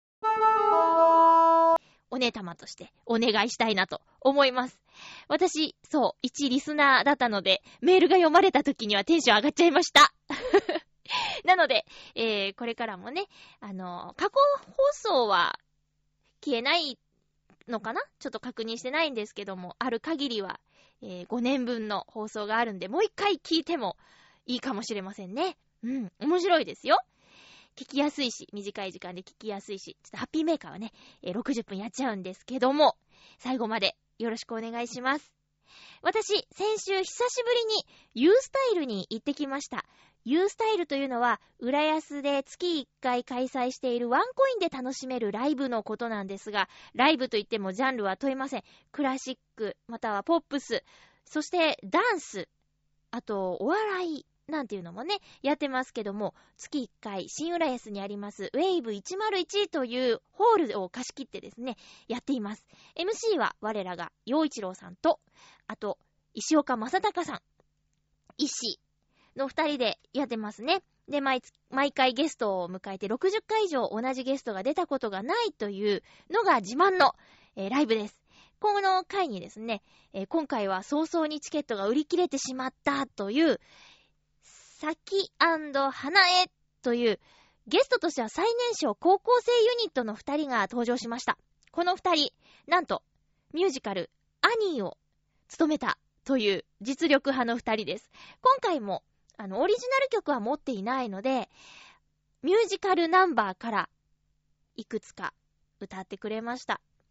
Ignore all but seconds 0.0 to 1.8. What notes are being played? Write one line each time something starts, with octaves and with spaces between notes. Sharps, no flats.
A4
A4
G#4
E4
E4